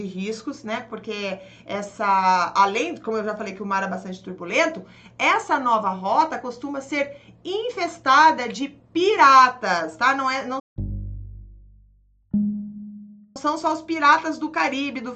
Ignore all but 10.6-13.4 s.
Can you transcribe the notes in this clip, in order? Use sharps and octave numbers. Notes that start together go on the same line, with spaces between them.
G1
G#3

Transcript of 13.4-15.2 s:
são só os piratas do Caribe do